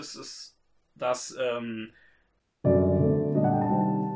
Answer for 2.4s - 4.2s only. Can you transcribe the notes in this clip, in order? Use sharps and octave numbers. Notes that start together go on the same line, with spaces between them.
F#2 D3 G3 D5
D3 A3 C4
A#2 G3 D4 D#5
F#5
G5
A5
C3 D#3 G3 C4